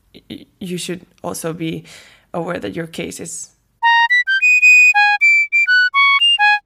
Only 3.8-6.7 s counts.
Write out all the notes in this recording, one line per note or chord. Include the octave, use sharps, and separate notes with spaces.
A#5
B6
G6
D#7
D#7
G#5
D7
D7
F#6
C#6
F7
G#5